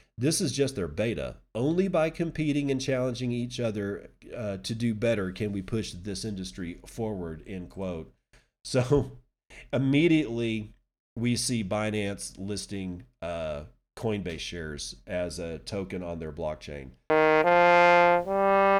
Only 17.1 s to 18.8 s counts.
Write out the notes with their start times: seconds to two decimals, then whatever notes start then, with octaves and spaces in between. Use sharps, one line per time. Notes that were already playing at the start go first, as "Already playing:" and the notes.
Already playing: D#3
17.45 F3
18.27 G3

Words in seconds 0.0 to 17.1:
this is just their beta. Only by competing and challenging each other uh, to do better can we push this industry forward. End quote. So immediately we see Binance listing uh, Coinbase shares as a token on their blockchain,